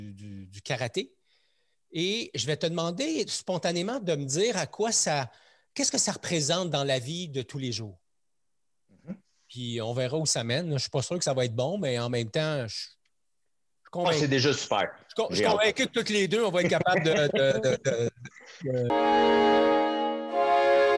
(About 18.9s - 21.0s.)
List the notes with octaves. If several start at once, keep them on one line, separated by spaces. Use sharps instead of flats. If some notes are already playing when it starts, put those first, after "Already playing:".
Already playing: A#3 D#4 G#4 C#5
F4 G#4 C#5 F5